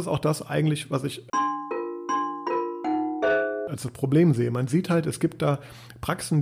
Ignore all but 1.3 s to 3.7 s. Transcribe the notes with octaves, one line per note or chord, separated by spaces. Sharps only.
D4 C6
F4 A#4
D4 C6
F4 A#4 B5
D#4 F#5
G#4 C5 E5